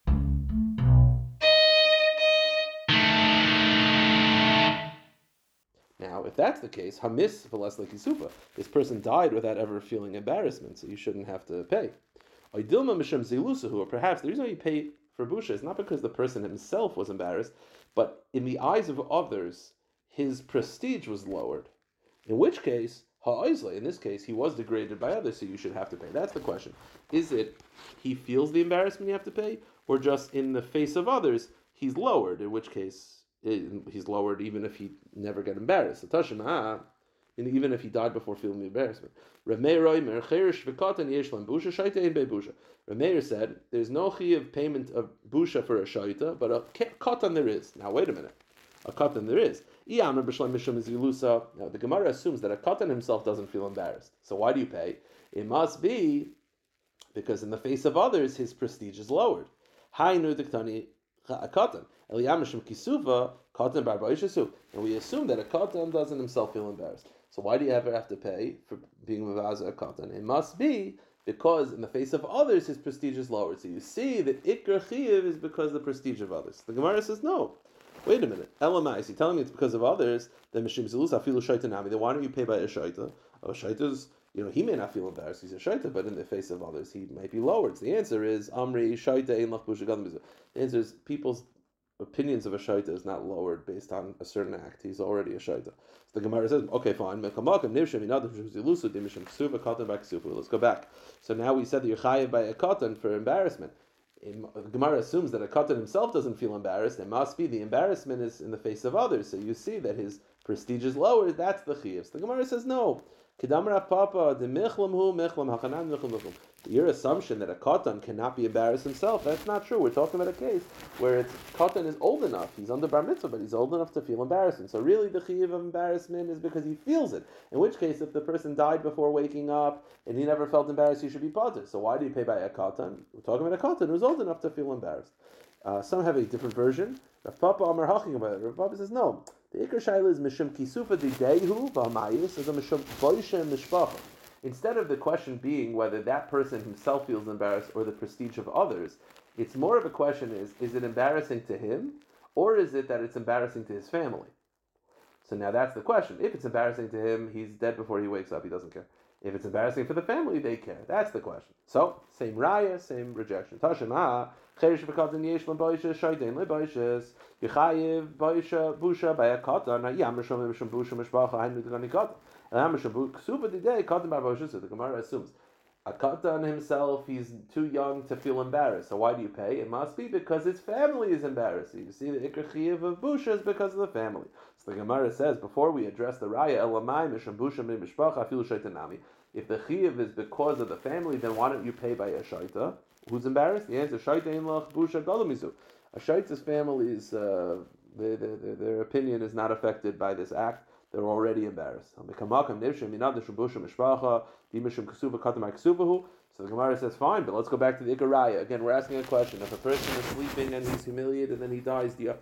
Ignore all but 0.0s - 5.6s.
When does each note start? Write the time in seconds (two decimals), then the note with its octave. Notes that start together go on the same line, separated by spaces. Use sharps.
0.07 C#2
0.49 A3
0.78 B1
1.42 D#5
2.18 D#5
2.89 D#3 A3